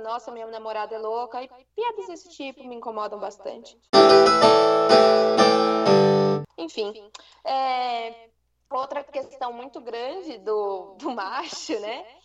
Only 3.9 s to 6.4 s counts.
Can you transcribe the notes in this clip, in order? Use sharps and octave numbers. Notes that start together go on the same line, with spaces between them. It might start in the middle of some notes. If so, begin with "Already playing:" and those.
A2 E3 D4 G4
G4 B4
B4 E5
A2 E3 A4 D5
A2 E3 G4 B4
A2 E3 D5 G5
G2 D3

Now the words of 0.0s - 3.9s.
nossa, minha namorada é louca, e piadas desse tipo me incomodam bastante.